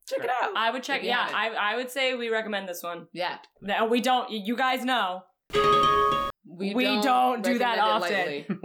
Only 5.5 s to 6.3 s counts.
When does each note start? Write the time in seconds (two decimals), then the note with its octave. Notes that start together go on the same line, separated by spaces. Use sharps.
5.54 G#4 C#5
5.64 D#5
5.72 C#5
5.83 D#5
6.11 C#5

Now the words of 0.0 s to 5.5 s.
Check it out. I would check. If Yeah. I I would say we recommend this one. yeah. No, we don't. You guys know